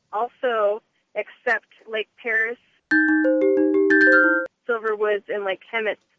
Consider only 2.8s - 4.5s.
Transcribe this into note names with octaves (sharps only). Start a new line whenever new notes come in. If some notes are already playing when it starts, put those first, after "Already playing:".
D#4 G6 A6
D#4
C5
G4
D#4
G4
D#4 G6 A6
G6 A6
C5
F6 G6
E4